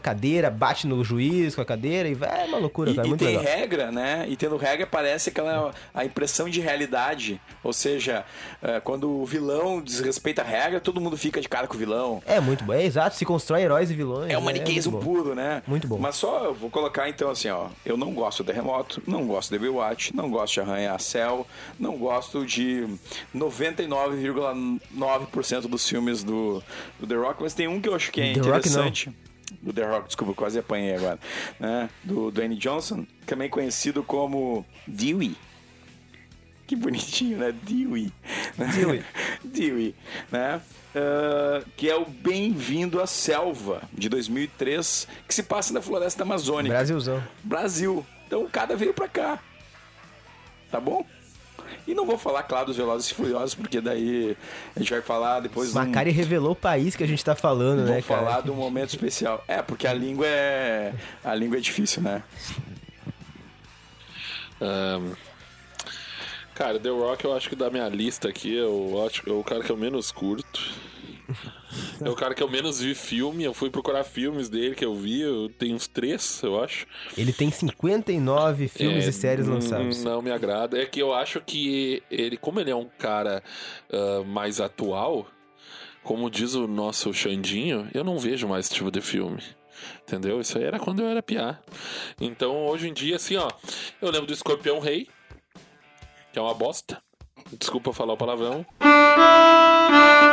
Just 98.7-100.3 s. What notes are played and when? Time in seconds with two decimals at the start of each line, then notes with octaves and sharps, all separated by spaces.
98.81 D4
99.18 E4
99.91 D4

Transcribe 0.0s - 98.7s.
a cadeira, bate no juiz com a cadeira e vai, é uma loucura, E, cara. e Muito tem legal. regra, né? E tendo regra parece aquela a impressão de realidade. Ou seja, é, quando o vilão desrespeita a regra, todo mundo fica de cara com o vilão. É muito bom, é exato, se constrói heróis e vilões. É um né? maniqueísmo bom. puro, né? Muito bom. Mas só eu vou colocar então assim, ó. Eu não gosto do Terremoto, não gosto de Baywatch, não gosto de Arranha Céu, não gosto de 99,9% dos filmes do, do The Rock, mas tem um que eu acho que é The Rock, interessante. Do The Rock, desculpa, eu quase apanhei agora. Né? Do Dwayne Johnson, também conhecido como Dewey. Que bonitinho, né? Dewey. Dewey. Dewey, né? Ah, que é o Bem-vindo à Selva, de 2003, que se passa na floresta amazônica. Brasilzão. Brasil. Então o cara veio pra cá. Tá bom? E não vou falar, claro, dos Velozes e Furiosos, porque daí a gente vai falar depois de um- Macari revelou o país que a gente tá falando, Vou né, cara? falar de um momento especial. É, porque a língua é. A língua é difícil, né? Ahn, cara, The Rock eu acho que da minha lista aqui, eu acho que é o cara que eu menos curto. É o cara que eu menos vi filme. Eu fui procurar filmes dele que eu vi. Eu tenho uns três, eu acho. Ele tem 59 filmes É, e séries hum, lançados. Não me agrada. É que eu acho que ele, como ele é um cara ah, mais atual, como diz o nosso Xandinho, eu não vejo mais esse tipo de filme. Entendeu? Isso aí era quando eu era piá. Então, hoje em dia, assim, ó, eu lembro do Escorpião Rei, que é uma bosta. Desculpa falar o palavrão.